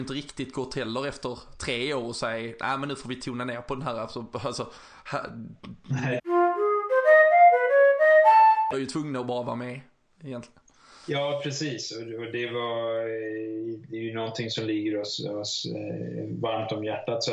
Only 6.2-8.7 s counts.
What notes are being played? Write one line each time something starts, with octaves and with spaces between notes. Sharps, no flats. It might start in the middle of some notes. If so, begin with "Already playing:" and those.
F4
G#4
C5
D#5
F5
B4
C#5
D#5
A5